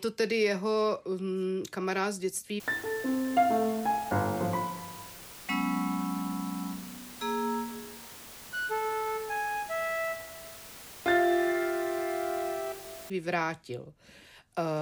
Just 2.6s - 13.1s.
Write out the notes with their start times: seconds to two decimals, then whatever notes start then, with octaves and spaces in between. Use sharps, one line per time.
2.68 A6
2.84 A4
3.04 C4
3.37 F5
3.50 A3
3.85 G#5
4.11 G1
4.41 F3
4.53 B5
5.49 F#3 G#3 B3 C#4 B5 E6
7.21 A#3 G#4 A#5 E6
8.53 F#6
8.70 A4
9.29 G#5
9.70 E5
11.06 F4 G4 E5 A6